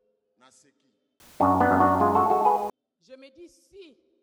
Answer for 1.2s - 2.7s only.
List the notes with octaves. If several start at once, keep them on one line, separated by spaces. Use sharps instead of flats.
F#2 D4 F#4
B3 D4
F#2
D4 F#4
G#3 F4 G#4
F#4 A4
G#3 F#4 A4
G#4 B4